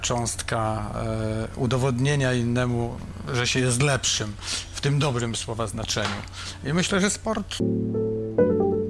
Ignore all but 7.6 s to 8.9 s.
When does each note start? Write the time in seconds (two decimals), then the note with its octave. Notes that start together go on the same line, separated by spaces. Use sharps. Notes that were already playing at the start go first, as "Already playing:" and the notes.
Already playing: A2 F#3 A3 C4
7.94 A4
8.38 G2 F#3 A3 B4
8.49 A4
8.60 G4
8.72 A4